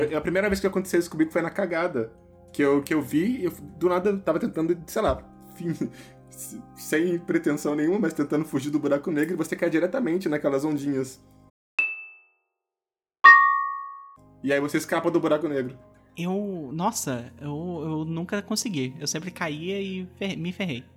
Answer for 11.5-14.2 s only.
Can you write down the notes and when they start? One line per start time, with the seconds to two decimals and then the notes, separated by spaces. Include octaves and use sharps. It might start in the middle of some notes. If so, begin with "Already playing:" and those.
11.79 E7
13.24 C#6 D6 A#6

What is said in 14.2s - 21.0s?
E aí você escapa do buraco negro. Eu. Nossa, eu, eu nunca consegui. Eu sempre caía e fer me ferrei.